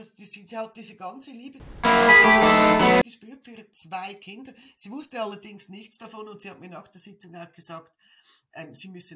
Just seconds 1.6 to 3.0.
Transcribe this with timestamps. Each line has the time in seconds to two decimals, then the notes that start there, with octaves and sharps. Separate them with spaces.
1.85 A#3 E4
2.09 G#4 B5
2.24 A3 G4
2.43 D#4 A4
2.81 F#3 B3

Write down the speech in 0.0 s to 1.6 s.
sie, hat diese ganze Liebe